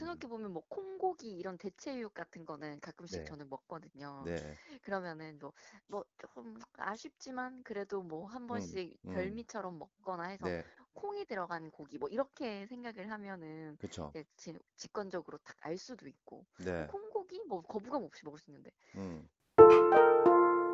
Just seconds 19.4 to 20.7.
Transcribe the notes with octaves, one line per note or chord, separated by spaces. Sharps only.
F4 A4
A#4 D#5 G5
F4